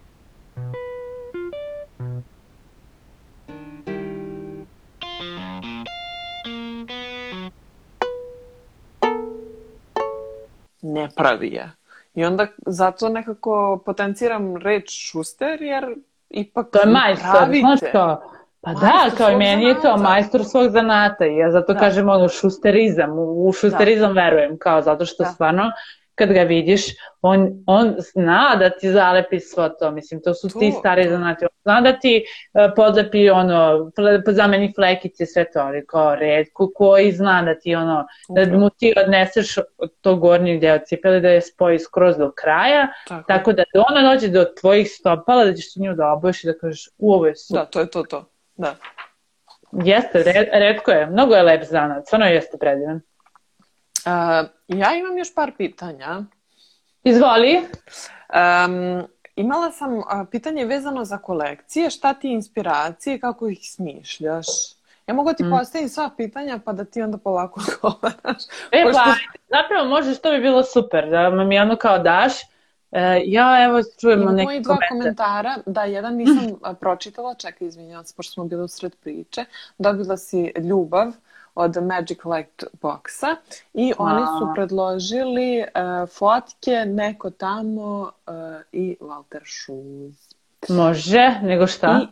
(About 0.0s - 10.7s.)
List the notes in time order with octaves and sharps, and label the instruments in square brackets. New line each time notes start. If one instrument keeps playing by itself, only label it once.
[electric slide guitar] B2
B4
F4
D5
B2
[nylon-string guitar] D#3 D4
D#3 G3 E4 G4
[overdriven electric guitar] F4
F3
F#2
A#2
F5
A#3
B3
F#3
[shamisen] B4
B3 A4 A#4
A4 C#5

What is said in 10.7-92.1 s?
Ne pravi je. I onda zato nekako potenciram reč šuster, jer ipak To je majstor, znaš kao, Pa da, kao i meni je to majstor svog zanata i ja zato da. kažem ono šusterizam, u šusterizam da. verujem, kao zato što da. stvarno kad ga vidiš, on, on zna da ti zalepi svo to, mislim, to su to, ti stari zanati, on zna da ti uh, podlepi ono, zameni flekice, sve to, ali kao redko koji zna da ti ono, da mu ti odneseš to gornji deo cipele, da je spoji skroz do kraja, tako, tako da ona dođe do tvojih stopala, da ćeš nju da oboješ i da kažeš, u ovo je super. Da, to je to, to, da. Jeste, redko je, mnogo je lep zanat, stvarno jeste predivan. Uh, ja imam još par pitanja. Izvoli. Um, imala sam uh, pitanje vezano za kolekcije. Šta ti je inspiracije, kako ih smišljaš? Ja mogu ti mm. postaviti sva pitanja pa da ti onda polako odgovaraš. E Pošto... pa, zapravo možeš, to bi bilo super, da mi ono kao daš. E, ja evo čujemo neki moji dva komentara, da jedan nisam pročitala, čekaj izvinjavam se, pošto smo bili u sred priče. Dobila si ljubav od Magic Light Boxa i wow. oni su predložili uh, fotke neko tamo uh, i Walter Shoes. Može, nego šta?